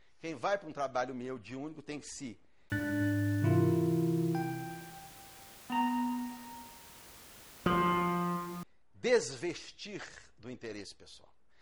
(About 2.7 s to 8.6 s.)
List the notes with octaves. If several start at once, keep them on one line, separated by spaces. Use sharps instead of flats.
G#2 D4 F#6 A6
C3 E3 E4 F4 A#4
G5
B3 A#5
F3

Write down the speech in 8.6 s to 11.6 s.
desvestir do interesse pessoal.